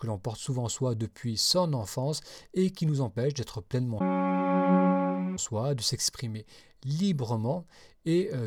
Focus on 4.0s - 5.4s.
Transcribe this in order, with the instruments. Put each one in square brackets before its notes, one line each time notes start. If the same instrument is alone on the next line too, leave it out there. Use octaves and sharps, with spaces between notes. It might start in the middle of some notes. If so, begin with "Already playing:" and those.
Already playing: [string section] F#3 [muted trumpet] C#4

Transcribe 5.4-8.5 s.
soi, de s'exprimer librement et euh,